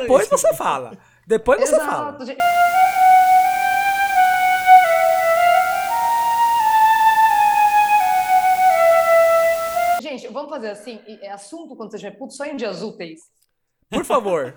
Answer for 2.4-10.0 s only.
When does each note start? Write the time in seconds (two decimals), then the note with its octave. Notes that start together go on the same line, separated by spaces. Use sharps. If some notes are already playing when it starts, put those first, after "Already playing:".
Already playing: F5
2.74 F#5
2.84 G5
2.95 F#5
3.44 G5
4.14 F#5
4.84 E5
5.19 E5
5.37 F5
5.54 F#5
5.71 G5
5.89 A#5
6.59 A5
7.29 G#5
8.00 F#5
8.70 E5
9.04 E5
9.74 F5